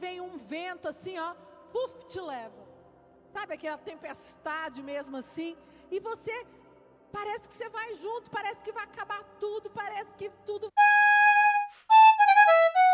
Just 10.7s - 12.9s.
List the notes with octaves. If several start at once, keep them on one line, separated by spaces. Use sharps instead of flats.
G#5
A5
G#5
G5
G#5
E5
F#5